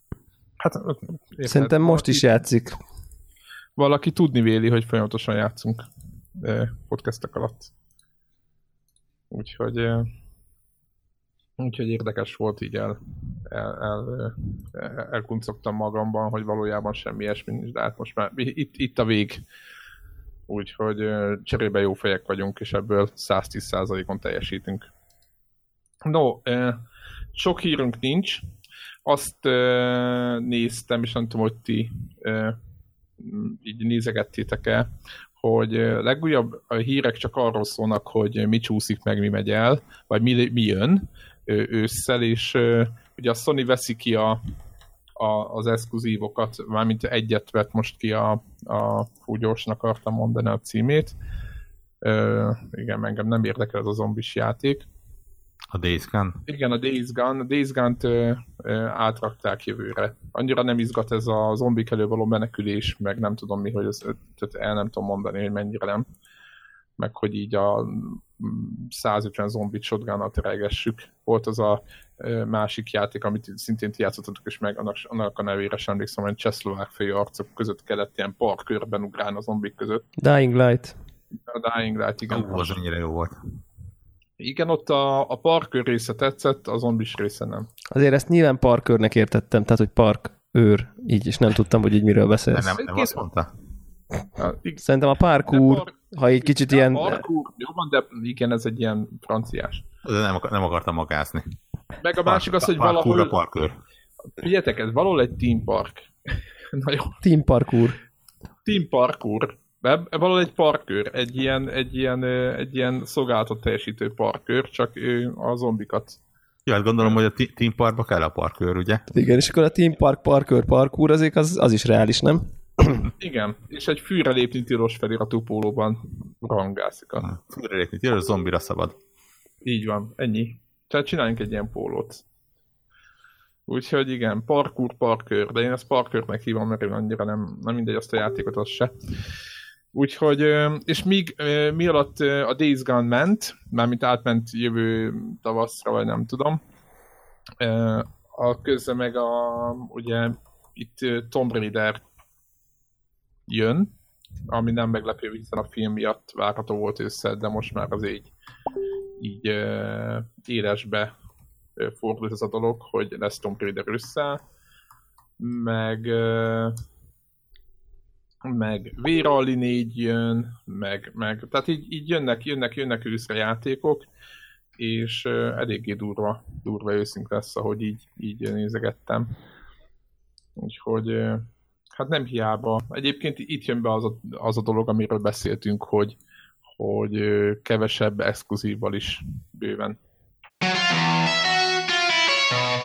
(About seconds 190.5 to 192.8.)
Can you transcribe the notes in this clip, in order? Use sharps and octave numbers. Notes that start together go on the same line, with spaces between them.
F#3
F4
E2
E5
F#4
F4
E4
C#5
B2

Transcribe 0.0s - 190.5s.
Hát, érted, Szerintem most is játszik. Valaki tudni véli, hogy folyamatosan játszunk podcastek alatt. Úgyhogy, úgyhogy érdekes volt így el, el, el, elkuncogtam magamban, hogy valójában semmi ilyesmi nincs, de hát most már itt, itt a vég. Úgyhogy cserébe jó fejek vagyunk, és ebből 110%-on teljesítünk. No, sok hírünk nincs. Azt néztem, és nem tudom, hogy ti így nézegettétek el, hogy legújabb a hírek csak arról szólnak, hogy mi csúszik meg, mi megy el, vagy mi, mi jön ősszel, és ugye a Sony veszi ki a, a, az exkluzívokat, mármint egyet vett most ki a, a hú, gyorsan akartam mondani a címét. Ö, igen, engem nem érdekel ez a zombis játék. A Days Gone? Igen, a Days Gone. A Days Gone-t ö, ö, átrakták jövőre. Annyira nem izgat ez a zombik elő való menekülés, meg nem tudom mi, hogy ez, tehát el nem tudom mondani, hogy mennyire nem. Meg hogy így a 150 zombit shotgunnal teregessük. Volt az a ö, másik játék, amit szintén ti játszottatok, és meg annak, annak a nevére sem emlékszem, hogy csehszlovák fejű arcok között kellett ilyen parkörben ugrálni a zombik között. Dying Light. A Dying Light, igen. Ó, az annyira jó volt. Igen, ott a, a parkőr része tetszett, az zombis része nem. Azért ezt nyilván parkőrnek értettem, tehát hogy park őr, így, és nem tudtam, hogy így miről beszélsz. Nem, nem, nem azt mondta. Szerintem a parkour, par... ha egy kicsit ilyen... Parkour, jó van, de igen, ez egy ilyen franciás. De nem, nem akartam magázni. Meg a másik az, hogy parkour valahol... A parkour. Figyeljetek, ez valahol egy team park. Na jó. Team parkour. Team parkour. Valahol egy parkőr, egy ilyen, egy ilyen, egy ilyen szolgálatot teljesítő parkőr, csak a zombikat. Ja, hát gondolom, hogy a Team Parkba kell a parkőr, ugye? Igen, és akkor a Team Park parkőr parkour azért az, az is reális, nem? Igen, és egy fűre lépni tilos feliratú pólóban rangászik. A... Fűre lépni tilos, zombira szabad. Így van, ennyi. Tehát csináljunk egy ilyen pólót. Úgyhogy igen, parkour, parkőr, de én ezt parkőrnek hívom, mert én annyira nem, nem mindegy azt a játékot, az se. Úgyhogy, és míg mi alatt a Days Gone ment, mármint átment jövő tavaszra, vagy nem tudom, a közben meg a, ugye itt Tomb Raider jön, ami nem meglepő, hiszen a film miatt várható volt össze, de most már az így, így élesbe fordult ez a dolog, hogy lesz Tomb Raider össze, meg meg Véralli 4 jön, meg, meg tehát így, így jönnek, jönnek, jönnek őszre játékok, és uh, eléggé durva, durva őszink lesz, ahogy így, így nézegettem. Úgyhogy uh, hát nem hiába. Egyébként itt jön be az a, az a dolog, amiről beszéltünk, hogy, hogy uh, kevesebb exkluzívval is bőven